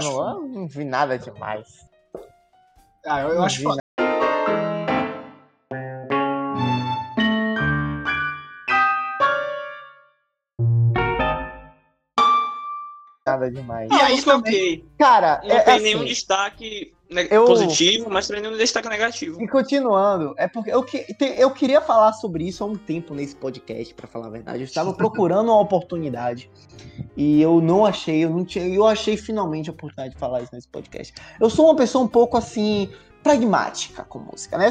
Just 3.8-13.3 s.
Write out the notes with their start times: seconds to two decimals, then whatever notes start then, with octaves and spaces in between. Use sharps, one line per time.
3.98 C4 D#4 F4 A4 A#4
4.20 D4 A4 C5 D#5 A#5 C#6
4.46 E3 G#3 E6
4.88 G#1 D#2 D3 C4 E5
5.71 C3
6.10 C#3 C#4
6.53 G2 B2 A5
7.17 A3 A#6 F#7
7.56 D2 D6 G6
8.05 D6 F#6 G#6 D7
8.68 G5 D#6 G6 B6 D#7 E7
9.20 C#5 D5 C#6 F6 G#6
10.59 A#2
10.96 G#1 F#4 A#4
11.19 G#1 C4 D#5 A5
12.18 D6